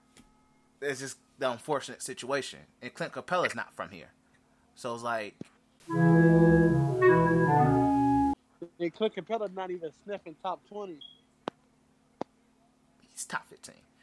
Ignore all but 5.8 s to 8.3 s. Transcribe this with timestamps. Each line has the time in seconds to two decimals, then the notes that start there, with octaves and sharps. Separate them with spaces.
5.89 C#3 E3 E4
6.09 C#2
6.29 C#2
6.49 C#2
6.68 C#3
6.87 B2
7.01 F#4
7.07 C#2 E3 E4
7.26 B2 E3 E4
7.45 B2 D3 D4
7.58 B3
7.65 C#2 C#4
7.85 B2
8.04 C#2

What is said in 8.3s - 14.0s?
And Clint Capela's not even sniffing top twenty. he's top fifteen.